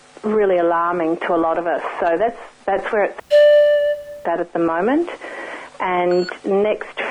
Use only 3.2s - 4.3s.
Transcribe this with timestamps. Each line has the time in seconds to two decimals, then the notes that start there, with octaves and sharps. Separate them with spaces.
3.31 D5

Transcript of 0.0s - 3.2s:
really alarming to a lot of us. So that's that's where it's